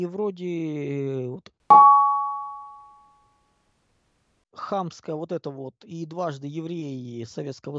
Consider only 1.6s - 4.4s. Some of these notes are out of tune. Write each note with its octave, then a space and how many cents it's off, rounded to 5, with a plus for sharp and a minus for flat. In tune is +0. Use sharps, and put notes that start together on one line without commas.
G#5 +20 C#6 +25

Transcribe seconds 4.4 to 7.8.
хамская вот это вот, и дважды евреи Советского